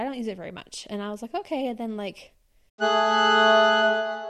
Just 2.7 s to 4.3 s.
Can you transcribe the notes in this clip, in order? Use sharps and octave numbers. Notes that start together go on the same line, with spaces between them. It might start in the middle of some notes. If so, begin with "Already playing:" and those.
A3 G#4 F#6